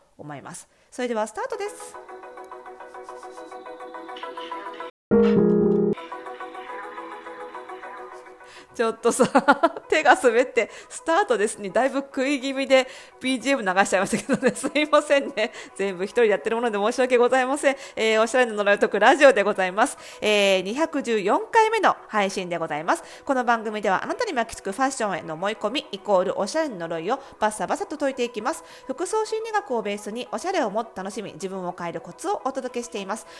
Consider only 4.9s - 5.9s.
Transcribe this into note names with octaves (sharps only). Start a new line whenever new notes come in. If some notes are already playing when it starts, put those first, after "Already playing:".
G#3 A#4
F3 G#4
G#3 G4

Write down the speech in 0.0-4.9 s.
思います。それではスタートです。